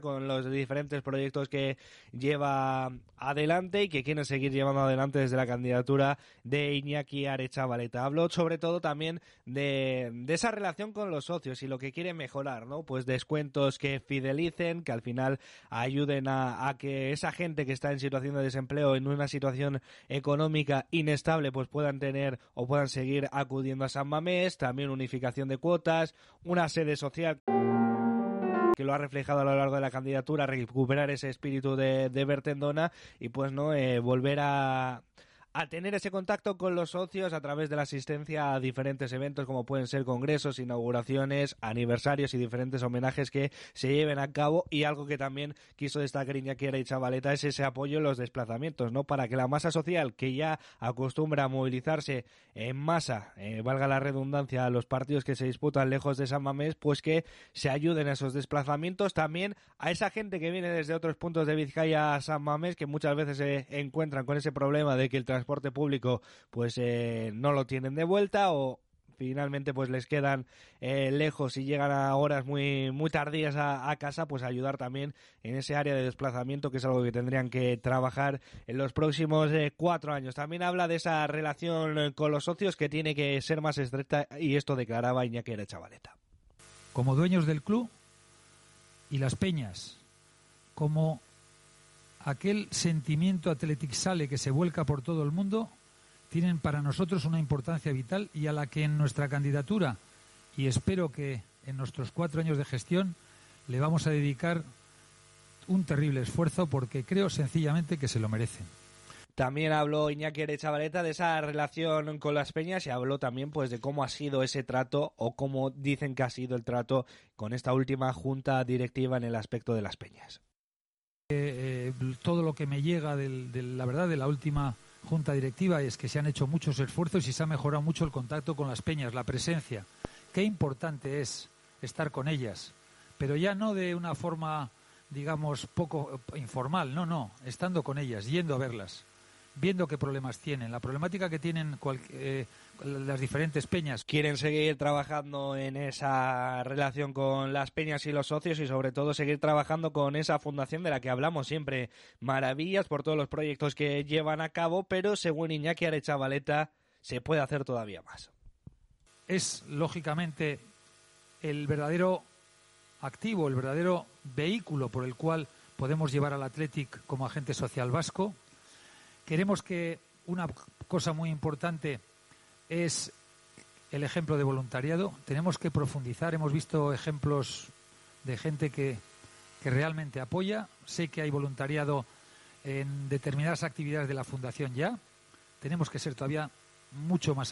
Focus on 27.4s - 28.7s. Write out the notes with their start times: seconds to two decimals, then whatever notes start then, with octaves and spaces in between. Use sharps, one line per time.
27.48 A#2 G4
27.71 A#3
27.95 A#3
28.18 G3
28.42 A3 F#4
28.54 F4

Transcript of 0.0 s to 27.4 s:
con los diferentes proyectos que lleva adelante y que quieren seguir llevando adelante desde la candidatura de Iñaki Arechavaleta. Habló sobre todo también de, de esa relación con los socios y lo que quiere mejorar, ¿no? Pues descuentos que fidelicen, que al final ayuden a, que esa gente que está en situación de desempleo, en una situación económica inestable, pues puedan tener o puedan seguir acudiendo a San Mamés, también unificación de cuotas, una sede social